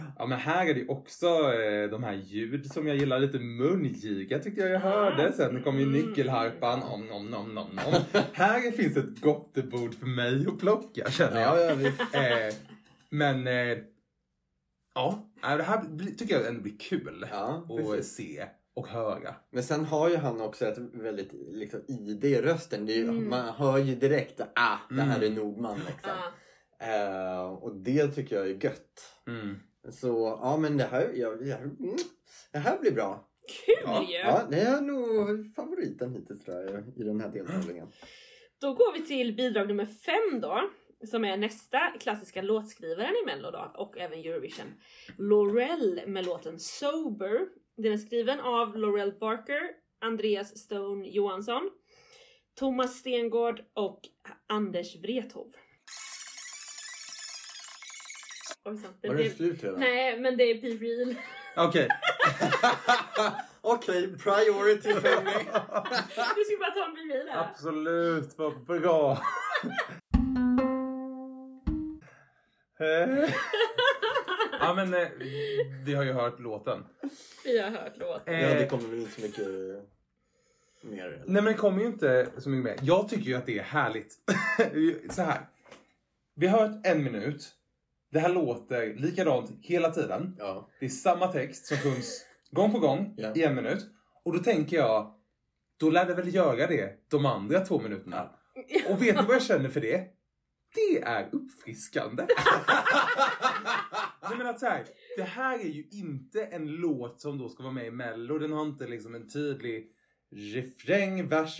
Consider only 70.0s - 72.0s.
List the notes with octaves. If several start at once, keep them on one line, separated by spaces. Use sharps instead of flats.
C4
B3
C4
D#4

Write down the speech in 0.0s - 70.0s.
Ja, men här är det också eh, de här ljud som jag gillar. Lite mungiga tyckte jag jag hörde. Sen kom ju Mm. nyckelharpan. Om, nom, nom, nom, nom. här finns ett gottebord för mig att plocka känner jag. Ja, ja, visst. Eh, men eh, ja, det här tycker jag ändå blir kul Ja, att precis. se och höra. Men sen har ju han också ett väldigt liksom, ID i rösten. Det är, ju- Mm. Man hör ju direkt att ah, det här är Mm. Nordman liksom. Ja. Eh, och det tycker jag är gött. Mm. Så ja men det här, ja, ja, mm, det här blir bra. Kul Ja, ju! Ja, det är nog favoriten hittills tror jag i den här deltävlingen. Då går vi till bidrag nummer fem då. Som är nästa klassiska låtskrivaren i Mello då, och även Eurovision. Laurel med låten Sober. Den är skriven av Laurel Barker, Andreas Stone Johansson, Thomas Stengård och Anders Wrethov. Ojsan, det Var det blev... slut redan? Nej, men det är Be Real. Okej. Okej, priority för mig. Du ska bara ta en Be Real här. Absolut, vad bra.